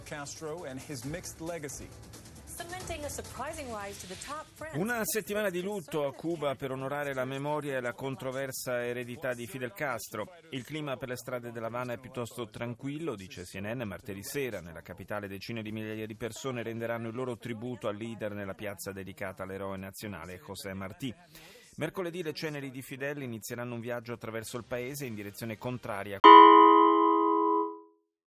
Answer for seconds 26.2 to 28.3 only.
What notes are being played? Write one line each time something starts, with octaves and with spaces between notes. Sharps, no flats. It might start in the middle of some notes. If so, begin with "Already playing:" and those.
E4 G#4 B5 C6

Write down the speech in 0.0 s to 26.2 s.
Castro and his mixed legacy. Una settimana di lutto a Cuba per onorare la memoria e la controversa eredità di Fidel Castro. Il clima per le strade dell'Havana è piuttosto tranquillo, dice CNN. Martedì sera, nella capitale, decine di migliaia di persone renderanno il loro tributo al leader nella piazza dedicata all'eroe nazionale José Martí. Mercoledì le ceneri di Fidel inizieranno un viaggio attraverso il paese in direzione contraria a